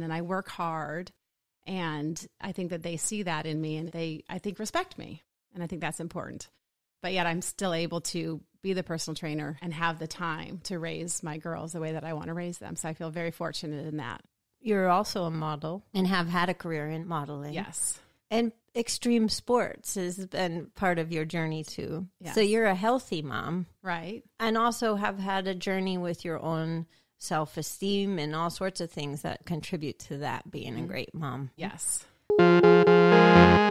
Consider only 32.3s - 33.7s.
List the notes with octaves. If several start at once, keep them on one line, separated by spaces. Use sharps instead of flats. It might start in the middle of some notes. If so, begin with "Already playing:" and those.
Already playing: G#4
F3 F4
F3 G#4
F3 G#4
G#3 A#4
F2